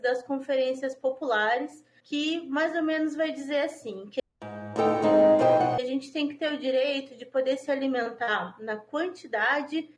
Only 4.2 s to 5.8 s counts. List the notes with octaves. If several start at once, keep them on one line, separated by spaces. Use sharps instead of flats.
G#2
D2 A2 D#4 A4 G5
G#2 G#3 C4 D#4
F2 B2 A4 C5 D#5 G5
F#5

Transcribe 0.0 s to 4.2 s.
e das conferências populares que mais ou menos vai dizer assim, que